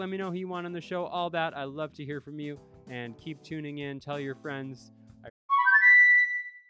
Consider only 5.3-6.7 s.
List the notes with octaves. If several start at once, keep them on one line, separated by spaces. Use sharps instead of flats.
C#6
B5
G6
A6
B6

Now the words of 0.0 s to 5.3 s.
let me know who you want on the show, all that. I love to hear from you and keep tuning in. Tell your friends. I